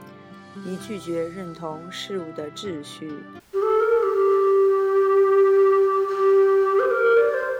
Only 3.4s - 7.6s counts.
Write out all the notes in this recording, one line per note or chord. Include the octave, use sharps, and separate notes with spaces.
G4
A4
A#4
A4
G4
G4
C5
A#4
D5
C5